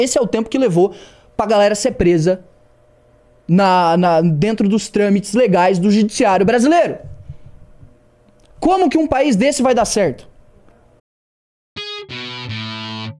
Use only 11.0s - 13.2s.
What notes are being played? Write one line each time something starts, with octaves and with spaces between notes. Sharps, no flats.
G#4
B2
A2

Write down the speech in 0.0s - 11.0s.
Esse é o tempo que levou pra galera ser presa na, na, dentro dos trâmites legais do judiciário brasileiro. Como que um país desse vai dar certo?